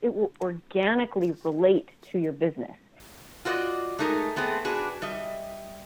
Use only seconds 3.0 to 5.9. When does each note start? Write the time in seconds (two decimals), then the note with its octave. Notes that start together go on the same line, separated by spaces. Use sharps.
3.45 F4 F#4 C5 D5 D#5
3.99 G#3 A3 D#4 G#4 A#4
4.36 A3 B3 C4 G#4
4.65 D4 F#4 G#4 B4
5.02 G3 D#5 E5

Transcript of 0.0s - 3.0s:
it will organically relate to your business.